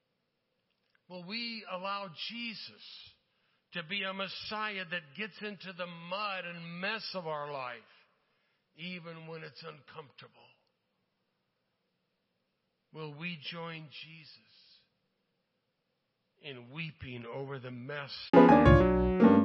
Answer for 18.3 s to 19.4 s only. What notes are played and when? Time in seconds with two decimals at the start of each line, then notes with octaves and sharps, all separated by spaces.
18.33 F3 B3 C#4 G#4 B4
18.48 D#2 A#3 D4 G#5
18.66 C#2 A2 D#3 F4 C#5
18.80 B1 F#3
19.20 G2 A3 A#3 C#4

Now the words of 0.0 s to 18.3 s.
Will we allow Jesus to be a Messiah that gets into the mud and mess of our life even when it's uncomfortable? Will we join Jesus in weeping over the mess